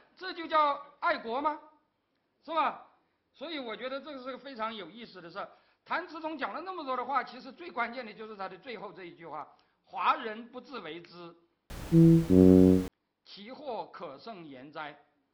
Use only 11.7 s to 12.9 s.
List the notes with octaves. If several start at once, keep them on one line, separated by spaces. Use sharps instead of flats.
E3
F#2